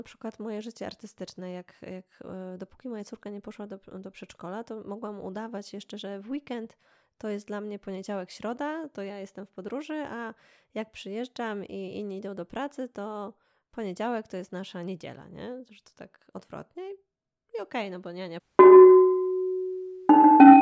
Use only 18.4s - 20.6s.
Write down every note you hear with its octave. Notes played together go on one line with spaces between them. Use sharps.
F#4
D#4
D#4
C#4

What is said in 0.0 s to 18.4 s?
przykład moje życie artystyczne, jak, jak e, dopóki moja córka nie poszła do, do przedszkola, to mogłam udawać jeszcze, że w weekend to jest dla mnie poniedziałek, środa, to ja jestem w podróży, a jak przyjeżdżam i inni idą do pracy, to poniedziałek to jest nasza niedziela, nie? Że to tak odwrotnie. I okej, okay, no bo niania